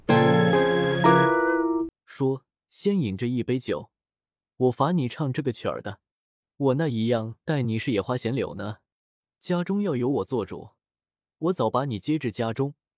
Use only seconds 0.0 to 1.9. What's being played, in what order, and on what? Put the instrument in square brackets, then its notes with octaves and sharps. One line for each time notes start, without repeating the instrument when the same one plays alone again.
[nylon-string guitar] A#2 C5 G5 [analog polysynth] C#3 F3 G#6 [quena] A4
[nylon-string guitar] F2 [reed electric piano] G#4 [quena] C5
[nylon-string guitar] E4 F4 A#4 [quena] B4 [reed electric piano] A#5 D6